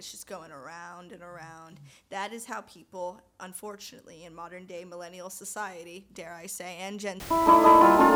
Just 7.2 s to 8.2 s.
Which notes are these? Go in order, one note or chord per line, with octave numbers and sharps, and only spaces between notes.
E4
A3 D#4 E4 D5
A#3 E4 A4 D#5
G3 F4
A3 C#4 D#4 F4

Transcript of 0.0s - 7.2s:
It's just going around and around. That is how people, unfortunately, in modern day millennial society, dare I say, and Gen